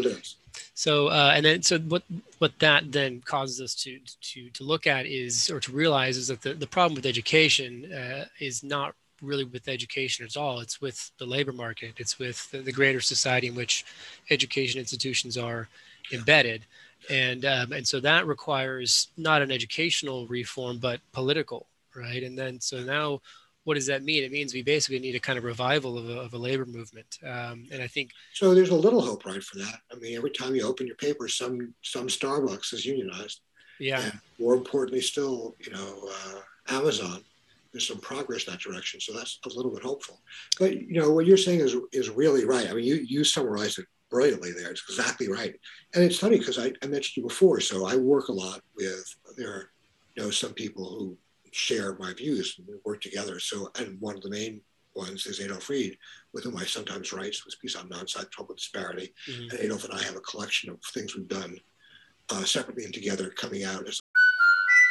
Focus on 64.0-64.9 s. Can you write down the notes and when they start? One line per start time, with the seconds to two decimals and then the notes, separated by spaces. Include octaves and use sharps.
64.15 F#6
64.39 F6
64.68 B6